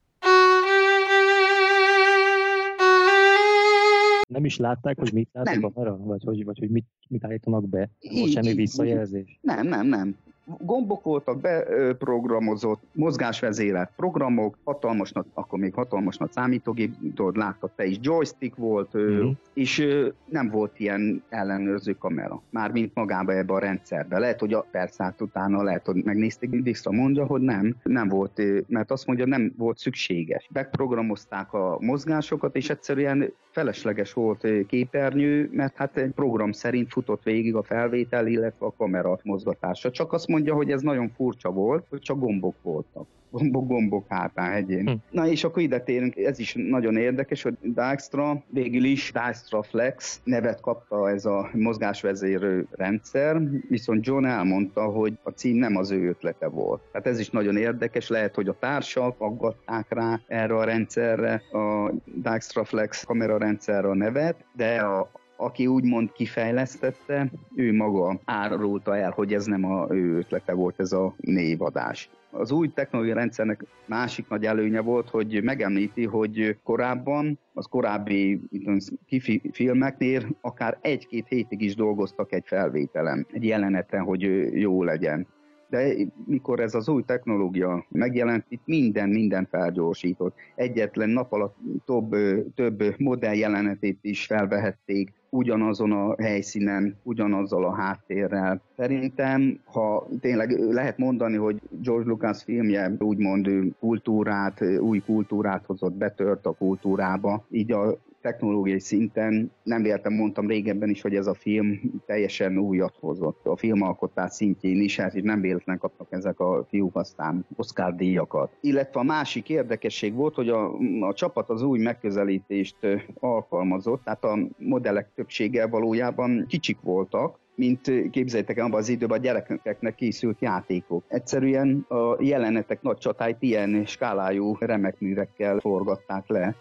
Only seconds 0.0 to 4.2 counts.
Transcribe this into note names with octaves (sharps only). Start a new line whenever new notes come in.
F#4
G4
G4
F#4
G4
G#4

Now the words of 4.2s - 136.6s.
Nem is látták, hogy mit lát nem. a kamera? Vagy hogy, vagy hogy mit, mit állítanak be? Így, semmi visszajelzés? Nem, nem, nem gombok voltak beprogramozott, mozgásvezérelt programok, hatalmas akkor még hatalmas nagy számítógép, tudod, láttad te is, joystick volt, mm-hmm. és nem volt ilyen ellenőrző kamera, mármint magába ebbe a rendszerbe. Lehet, hogy a persze hát utána lehet, hogy megnézték, Dixra mondja, hogy nem, nem volt, mert azt mondja, nem volt szükséges. Beprogramozták a mozgásokat, és egyszerűen felesleges volt képernyő, mert hát egy program szerint futott végig a felvétel, illetve a kamera mozgatása. Csak azt mondja, hogy ez nagyon furcsa volt, hogy csak gombok voltak. gombok, gombok hátán hegyén. Hm. Na és akkor ide térünk, ez is nagyon érdekes, hogy Dijkstra végül is Dijkstra Flex nevet kapta ez a mozgásvezérő rendszer, viszont John elmondta, hogy a cím nem az ő ötlete volt. Tehát ez is nagyon érdekes, lehet, hogy a társak aggatták rá erre a rendszerre, a Dijkstra Flex kamerarendszerre a nevet, de a, aki úgymond kifejlesztette, ő maga árulta el, hogy ez nem a ő ötlete volt ez a névadás. Az új technológiai rendszernek másik nagy előnye volt, hogy megemlíti, hogy korábban, az korábbi kifi filmeknél akár egy-két hétig is dolgoztak egy felvételen, egy jeleneten, hogy jó legyen de mikor ez az új technológia megjelent, itt minden, minden felgyorsított. Egyetlen nap alatt több, több modell jelenetét is felvehették, ugyanazon a helyszínen, ugyanazzal a háttérrel. Szerintem, ha tényleg lehet mondani, hogy George Lucas filmje úgymond kultúrát, új kultúrát hozott, betört a kultúrába, így a technológiai szinten, nem értem, mondtam régebben is, hogy ez a film teljesen újat hozott a filmalkotás szintjén is, hát így nem véletlen kaptak ezek a fiúk aztán Oscar díjakat. Illetve a másik érdekesség volt, hogy a, a csapat az új megközelítést alkalmazott, tehát a modellek többsége valójában kicsik voltak, mint képzeljétek abban az időben a gyerekeknek készült játékok. Egyszerűen a jelenetek nagy csatáit ilyen skálájú remek művekkel forgatták le.